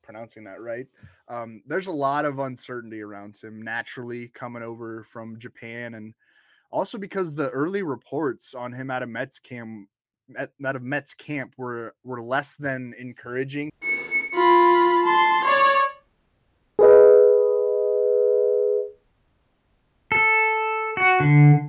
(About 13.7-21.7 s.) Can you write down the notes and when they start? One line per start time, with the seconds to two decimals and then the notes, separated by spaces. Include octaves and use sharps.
13.84 C#7
14.34 F4 B5
15.05 A5 C6
15.45 C#5 D5
16.79 G#4 B4 D#5
20.12 A4
20.97 F#4
21.20 D3